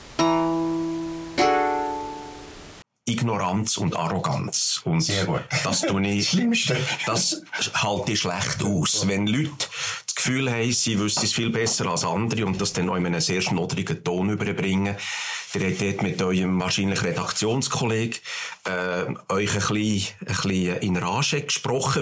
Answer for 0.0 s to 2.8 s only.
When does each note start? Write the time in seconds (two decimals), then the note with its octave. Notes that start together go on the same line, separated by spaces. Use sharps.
0.19 E3 A#5
1.38 D4 F#4 G#4 A4